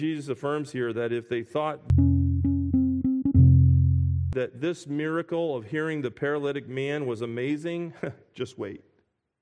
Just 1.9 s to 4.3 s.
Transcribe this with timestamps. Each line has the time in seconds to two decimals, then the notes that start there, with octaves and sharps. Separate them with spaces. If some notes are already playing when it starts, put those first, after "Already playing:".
Already playing: F2 C3
1.98 C#4
2.44 C#4
2.74 C4
3.04 C4
3.25 C#4
3.34 F2 C3 C4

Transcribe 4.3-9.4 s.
that this miracle of hearing the paralytic man was amazing, just wait.